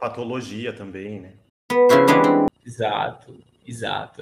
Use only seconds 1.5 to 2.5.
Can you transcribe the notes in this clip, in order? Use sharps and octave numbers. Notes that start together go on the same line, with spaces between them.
B3
C#3 F3 E4 F#4 C5
E3 G3 G#3 B3 D4
C4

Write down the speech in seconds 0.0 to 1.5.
patologia também, né?